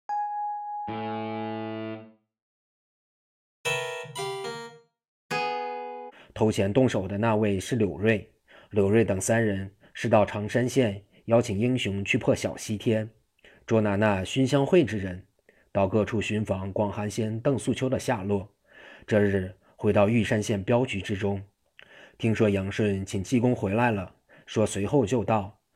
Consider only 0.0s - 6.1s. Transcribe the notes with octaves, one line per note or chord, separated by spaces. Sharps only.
G#5
A2
A#4 B4 C#5 E5 G5 A5
G4 F5 B5
A#3
B3 G#4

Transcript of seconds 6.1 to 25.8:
头前动手的那位是柳瑞，柳瑞等三人是到常山县邀请英雄去破小西天，捉拿那熏香会之人，到各处寻访广寒仙邓素秋的下落。这日回到玉山县镖局之中。听说杨顺请济公回来了，说随后就到。